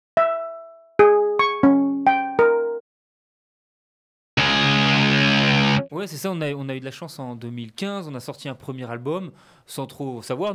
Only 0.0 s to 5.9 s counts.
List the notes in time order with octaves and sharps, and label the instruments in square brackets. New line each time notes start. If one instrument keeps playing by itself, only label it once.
[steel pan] E5
G#4
C#6
C#4
G5
A#4
[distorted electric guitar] C#2 G#4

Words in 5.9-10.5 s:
Ouais, c'est ça, on a, eu de la chance en 2015, on a sorti un premier album sans trop savoir.